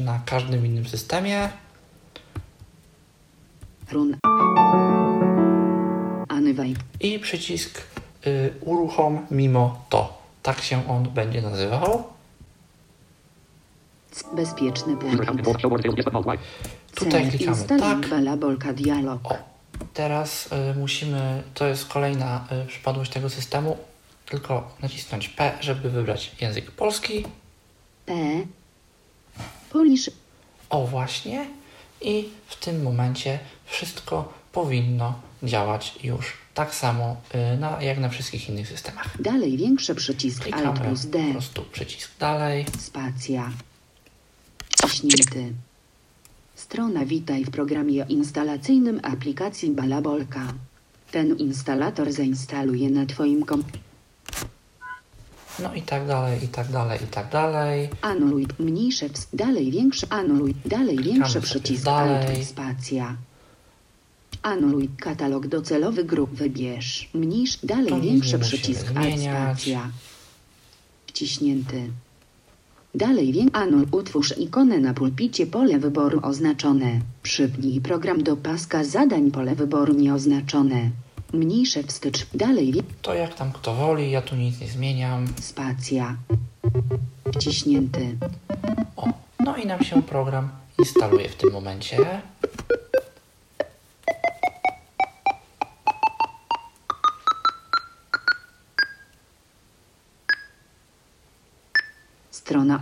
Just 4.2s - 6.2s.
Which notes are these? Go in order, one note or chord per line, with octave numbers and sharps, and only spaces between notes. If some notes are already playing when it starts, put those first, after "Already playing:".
A3 D6
F#3 C#6
F#3 A5
F#3
A3
F#3
F#3
E4